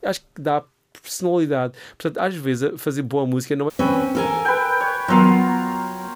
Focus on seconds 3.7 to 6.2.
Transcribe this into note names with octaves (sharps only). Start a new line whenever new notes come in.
C4 C#4 B4
A4 A#4 G#5
B4 G5
C#5
F#3 B3 F4 A#4 F5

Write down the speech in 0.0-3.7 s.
acho que dá personalidade. Portanto, às vezes, fazer boa música não